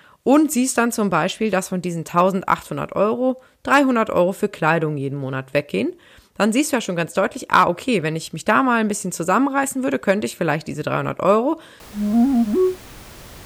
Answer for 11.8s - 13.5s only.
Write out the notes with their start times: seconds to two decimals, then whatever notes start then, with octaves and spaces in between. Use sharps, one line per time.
11.93 G#3
12.13 A#3
12.24 C#4
12.33 A#3
12.44 G#3
12.54 F#4